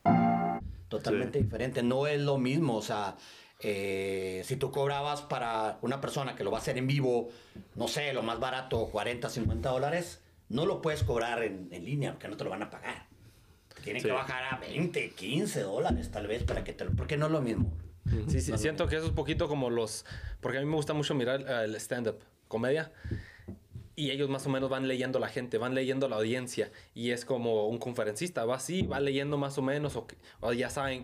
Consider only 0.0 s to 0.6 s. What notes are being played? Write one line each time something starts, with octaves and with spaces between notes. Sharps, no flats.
A#1 A#2 F3 F5